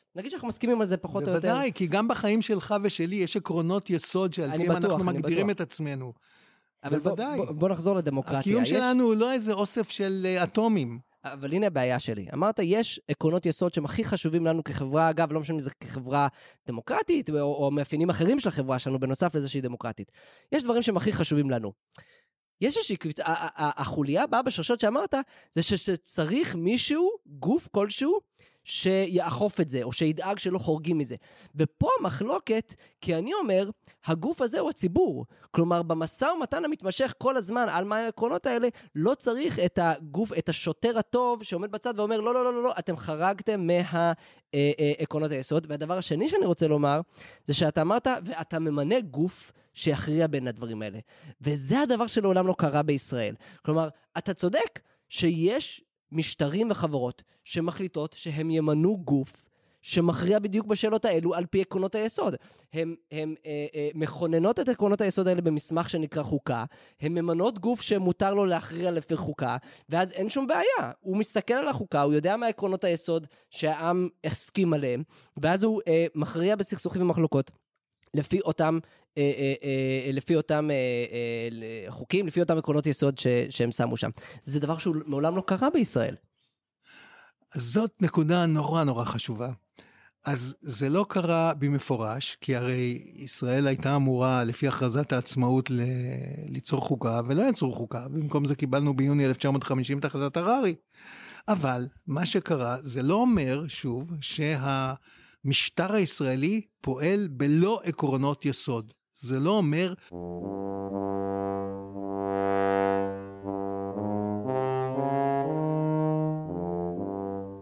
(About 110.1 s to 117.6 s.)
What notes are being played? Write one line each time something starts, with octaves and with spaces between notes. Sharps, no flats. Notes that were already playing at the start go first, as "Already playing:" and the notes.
Already playing: F2
G2
G2
G2
G2
G#2
C3
C#3
D#3
F2
G2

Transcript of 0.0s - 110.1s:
נגיד שאנחנו מסכימים על זה פחות או יותר. בוודאי, כי גם בחיים שלך ושלי יש עקרונות יסוד שעל פיהם אנחנו מגדירים בטוח. את עצמנו. אבל בוודאי. בוא, בוא, בוא נחזור לדמוקרטיה. הקיום יש... שלנו הוא לא איזה אוסף של אה, אטומים. אבל הנה הבעיה שלי, אמרת יש עקרונות יסוד שהם הכי חשובים לנו כחברה, אגב לא משנה אם זה כחברה דמוקרטית או, או מאפיינים אחרים של החברה שלנו בנוסף לזה שהיא דמוקרטית. יש דברים שהם הכי חשובים לנו. יש איזושהי קביצה, החוליה הבאה בשרשרת שאמרת זה שצריך מישהו, גוף כלשהו, שיאכוף את זה, או שידאג שלא חורגים מזה. ופה המחלוקת, כי אני אומר, הגוף הזה הוא הציבור. כלומר, במשא ומתן המתמשך כל הזמן על מה העקרונות האלה, לא צריך את הגוף, את השוטר הטוב שעומד בצד ואומר, לא, לא, לא, לא, לא, אתם חרגתם מהעקרונות היסוד. והדבר השני שאני רוצה לומר, זה שאתה אמרת, ואתה ממנה גוף שיכריע בין הדברים האלה. וזה הדבר שלעולם לא קרה בישראל. כלומר, אתה צודק שיש משטרים וחברות שמחליטות שהם ימנו גוף שמכריע בדיוק בשאלות האלו על פי עקרונות היסוד. הם אה, אה, מכוננות את עקרונות היסוד האלה במסמך שנקרא חוקה, הן ממנות גוף שמותר לו להכריע לפי חוקה, ואז אין שום בעיה. הוא מסתכל על החוקה, הוא יודע מה עקרונות היסוד שהעם הסכים עליהם, ואז הוא אה, מכריע בסכסוכים ומחלוקות. לפי אותם, אה, אה, אה, לפי אותם חוקים, לפי אותם עקרונות יסוד שהם שמו שם. זה דבר שהוא מעולם לא קרה בישראל. זאת נקודה נורא נורא חשובה. אז זה לא קרה במפורש, כי הרי ישראל הייתה אמורה לפי הכרזת העצמאות ל... ליצור חוקה, ולא יצרו חוקה, במקום זה קיבלנו ביוני 1950 את הכרזת הררי. אבל מה שקרה זה לא אומר שוב שהמשטר הישראלי פועל בלא עקרונות יסוד. זה לא אומר